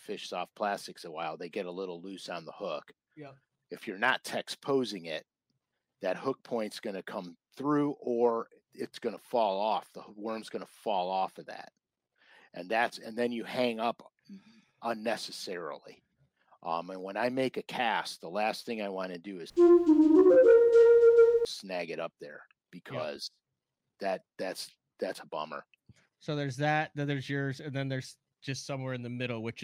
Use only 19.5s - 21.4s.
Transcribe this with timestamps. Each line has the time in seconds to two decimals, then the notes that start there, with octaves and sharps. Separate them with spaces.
19.57 F4
19.87 D#4
20.01 D#4
20.15 F#4
20.30 C5
20.44 A#4
20.73 A#4
21.02 A#4
21.17 A#4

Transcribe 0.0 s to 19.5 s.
fish soft plastics a while, they get a little loose on the hook. Yep. If you're not texposing it, that hook point's going to come through or it's going to fall off. The worm's going to fall off of that. And that's, and then you hang up unnecessarily. Um, and when I make a cast, the last thing I want to do is